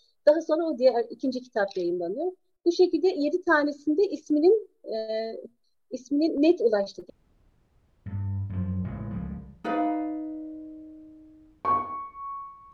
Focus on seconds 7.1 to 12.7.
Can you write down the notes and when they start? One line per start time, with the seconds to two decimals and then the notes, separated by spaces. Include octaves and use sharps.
8.06 G2
8.49 F#2 F3
8.84 A1 A#2 C#3 G#3
9.11 C#2 F3 G3 G#3
9.64 D#4 B4 D5 F5
11.65 C#6